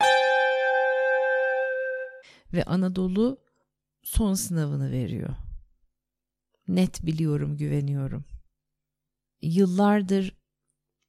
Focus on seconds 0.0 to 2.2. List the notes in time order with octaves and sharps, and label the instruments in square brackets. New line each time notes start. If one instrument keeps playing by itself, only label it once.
[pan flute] C5 [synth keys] G5 A6 [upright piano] G#5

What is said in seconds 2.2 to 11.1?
Ve Anadolu son sınavını veriyor. Net biliyorum, güveniyorum. Yıllardır